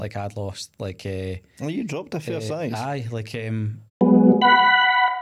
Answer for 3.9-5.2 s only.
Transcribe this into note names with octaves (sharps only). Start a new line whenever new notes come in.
F#3 G#3 B3
F#5 B5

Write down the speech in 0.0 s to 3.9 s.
Like I'd lost like, uh, Well, you dropped a fair uh, size, Aye, like, um,